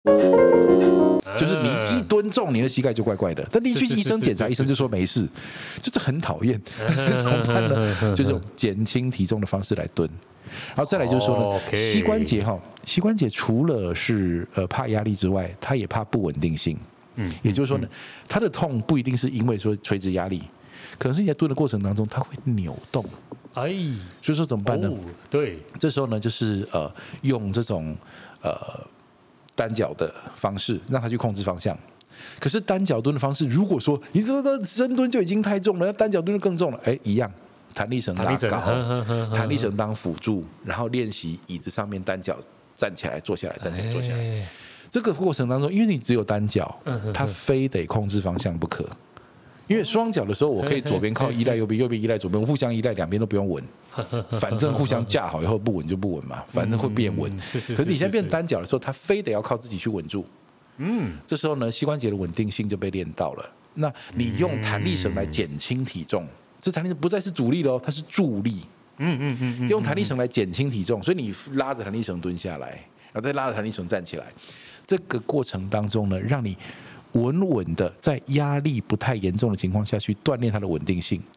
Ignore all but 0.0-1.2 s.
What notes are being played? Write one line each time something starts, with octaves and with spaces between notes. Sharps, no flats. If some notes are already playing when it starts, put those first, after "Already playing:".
G#2 C#5
F#2
A#4
F2 C5
F2 A#4
F#2 F4
F4
D#4